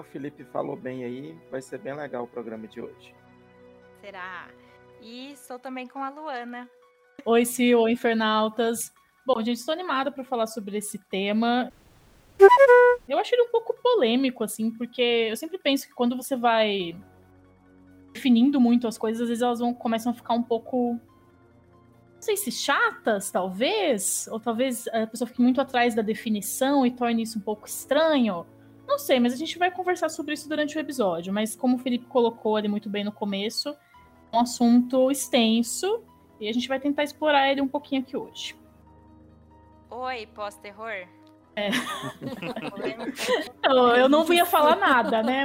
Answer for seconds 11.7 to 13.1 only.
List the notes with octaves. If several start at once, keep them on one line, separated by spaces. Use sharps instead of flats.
G4
B5
C#5
B4